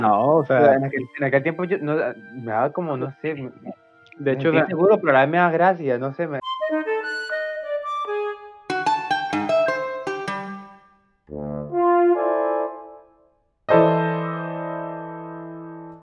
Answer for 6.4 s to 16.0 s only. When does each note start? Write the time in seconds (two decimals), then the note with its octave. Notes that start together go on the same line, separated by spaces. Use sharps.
6.42 C6
6.59 D#5
6.71 D#4
6.85 A4
7.04 F#6
7.31 D#5
7.63 D5
7.82 D6
8.06 G#4
8.70 F#4
8.86 A5
9.11 G5
9.33 G#2
9.49 E5
9.68 C5
10.07 G4
10.28 G3
11.30 D2
11.73 F4
12.15 E4 A4 C5 D5 E5 G#5
13.69 E3 E4 A4 C5 D5 D#5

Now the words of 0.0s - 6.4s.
No, o O sea, en, aquel, en aquel tiempo yo no, me daba como, no sé, me- de hecho, o sea, seguro, pero a la vez me da gracia, no sé, me